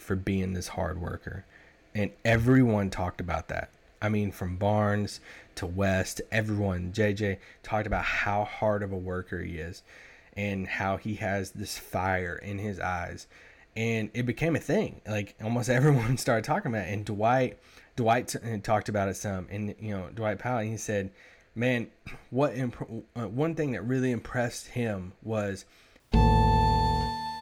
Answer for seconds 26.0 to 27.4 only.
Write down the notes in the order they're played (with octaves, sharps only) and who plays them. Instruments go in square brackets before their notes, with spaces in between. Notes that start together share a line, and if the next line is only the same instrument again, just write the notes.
[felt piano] D#1 [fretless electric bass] A1 [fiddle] A5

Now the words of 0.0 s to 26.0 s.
for being this hard worker. And everyone talked about that. I mean, from Barnes to Wes, everyone, JJ talked about how hard of a worker he is and how he has this fire in his eyes. And it became a thing. Like almost everyone started talking about it. And Dwight, Dwight t- talked about it some. And, you know, Dwight Powell, he said, man, what imp- uh, one thing that really impressed him was